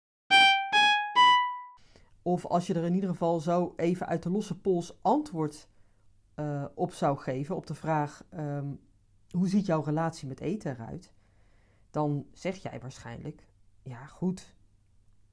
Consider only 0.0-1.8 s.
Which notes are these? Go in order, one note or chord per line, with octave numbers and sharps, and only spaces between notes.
G5
G#5
B5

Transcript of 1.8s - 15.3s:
of als je er in ieder geval zo even uit de losse pols antwoord uh, op zou geven op de vraag: um, hoe ziet jouw relatie met eten eruit? Dan zeg jij waarschijnlijk, ja goed.